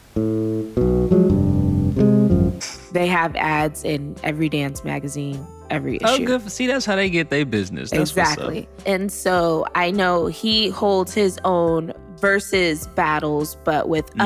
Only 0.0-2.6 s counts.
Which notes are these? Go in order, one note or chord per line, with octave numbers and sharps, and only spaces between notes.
A2
B1 B2
F3 F#3 G#3
F1 G2
C3 D#3 G#3
G#1 F#2 F3